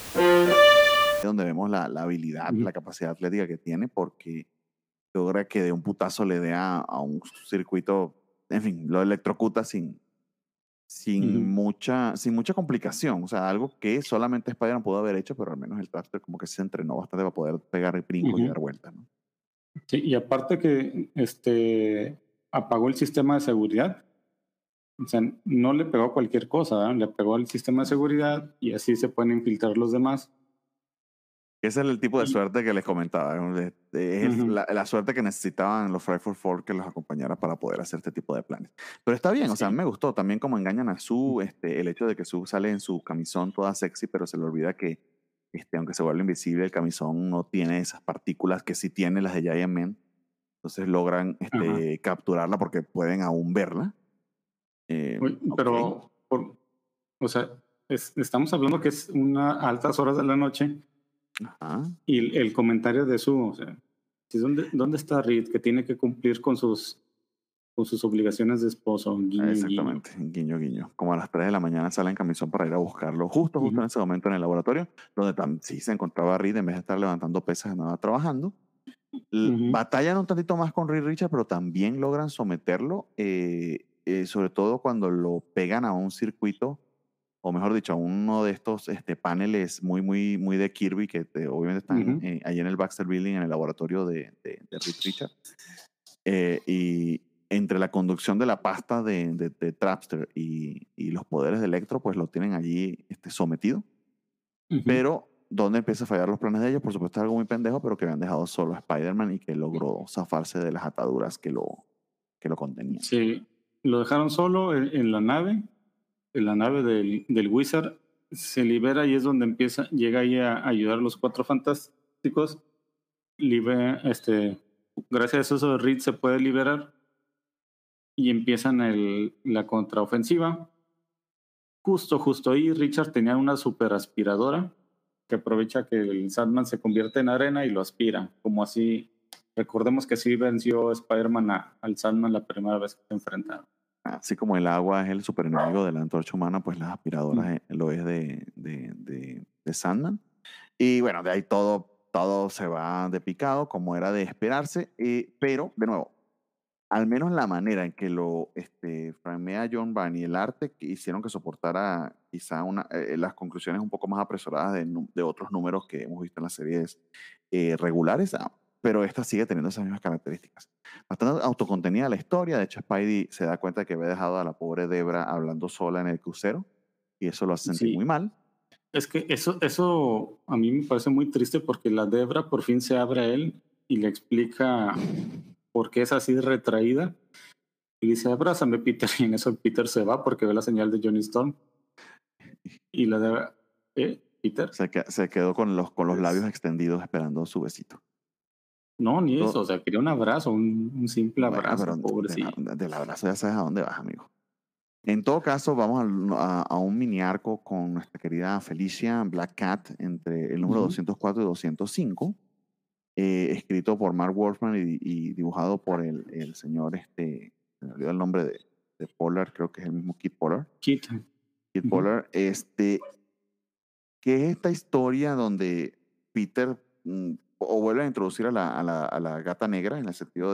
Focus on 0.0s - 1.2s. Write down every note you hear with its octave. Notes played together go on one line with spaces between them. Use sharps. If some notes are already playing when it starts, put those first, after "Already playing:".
F3
D5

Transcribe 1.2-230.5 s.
donde vemos la, la habilidad, Ujú. la capacidad atlética que tiene, porque logra que de un putazo le dé a, a un circuito, en fin, lo electrocuta sin, sin, Ujú. mucha, sin mucha complicación. O sea, algo que solamente Spider-Man pudo haber hecho, pero al menos el Trapster como que se entrenó bastante para poder pegar brincos y Ujú. dar vueltas. ¿no? Sí, y aparte que este apagó el sistema de seguridad. O sea, no le pegó a cualquier cosa, ¿verdad? le pegó al sistema de seguridad y así se pueden infiltrar los demás. Ese es el tipo de Y- suerte que les comentaba. Es la, la suerte que necesitaban los for Four que los acompañara para poder hacer este tipo de planes. Pero está bien, o sea, Sí. me gustó también como engañan a Sue, este, el hecho de que Sue sale en su camisón toda sexy, pero se le olvida que, este, aunque se vuelve invisible, el camisón no tiene esas partículas que sí tiene las de Giant Man. Entonces logran este, capturarla porque pueden aún verla. Eh. Pero, por- o sea, es- estamos hablando que es una altas horas de la noche Ajá. y el, el comentario de su, o sea, ¿sí, ¿dónde, ¿dónde está Reed que tiene que cumplir con sus, con sus obligaciones de esposo? Guiño, guiño. Exactamente, guiño, guiño. Como a las 3 de la mañana sale en camisón para ir a buscarlo, justo, justo Ujú. en ese momento en el laboratorio, donde sí se encontraba Reed, en vez de estar levantando pesas, andaba trabajando. L- Ujú. Batallan un tantito más con Reed Richard, pero también logran someterlo, eh, eh, sobre todo cuando lo pegan a un circuito, o mejor dicho, a uno de estos este, paneles muy, muy, muy de Kirby, que eh, obviamente están Ujú. eh, ahí en el Baxter Building, en el laboratorio de, de, de Reed Richard. Eh, y entre la conducción de la pasta de, de, de Trapster y, y los poderes de Electro, pues lo tienen allí este, sometido. Ujú. Pero, ¿dónde empieza a fallar los planes de ellos? Por supuesto, es algo muy pendejo, pero que habían dejado solo a Spider-Man y que logró zafarse de las ataduras que lo, que lo contenían. Sí, lo dejaron solo en, la nave, en la nave del, del Wizard, se libera y es donde empieza, llega ahí a ayudar a los cuatro fantásticos. Libe- este, gracias a eso Reed se puede liberar y empiezan el, la contraofensiva. Justo, justo ahí Richard tenía una super aspiradora que aprovecha que el Sandman se convierte en arena y lo aspira, como así Recordemos que sí venció Spider-Man al Sandman la primera vez que se enfrentaron. Así como el agua es el super enemigo de la antorcha humana, pues las aspiradoras eh, lo es de, de, de, de Sandman. Y bueno, de ahí todo, todo se va de picado, como era de esperarse. eh, pero, de nuevo, al menos la manera en que lo este, framea John Byrne y el arte que hicieron que soportara quizá una, eh, las conclusiones un poco más apresuradas de, de otros números que hemos visto en las series eh, regulares, ah, pero esta sigue teniendo esas mismas características. Bastante autocontenida la historia, de hecho Spidey se da cuenta que había dejado a la pobre Debra hablando sola en el crucero y eso lo hace sentir Sí. muy mal. Es que eso, eso a mí me parece muy triste porque la Debra por fin se abre a él y le explica por qué es así retraída. Y dice, abrázame, Peter. Y en eso Peter se va porque ve la señal de Johnny Storm. Y la Debra, ¿eh? Peter. Se quedó con los, con los labios extendidos esperando su besito. No, ni Todo- eso. O sea, quería un abrazo, un, un simple Bueno, abrazo, de- pobrecito. de del abrazo ya sabes a dónde vas, amigo. En todo caso, vamos al- a, a un mini arco con nuestra querida Felicia Black Cat entre el número Ujú. 204 y 205, eh, escrito por Mark Wolfman y, y dibujado por el, el señor, este, se me olvidó el nombre de, de Pollard, creo que es el mismo Kid Pollard. Kit. Kid Ujú. Pollard, este, que es esta historia donde Peter mm, o vuelve a introducir a la, a, la, a la gata negra en el sentido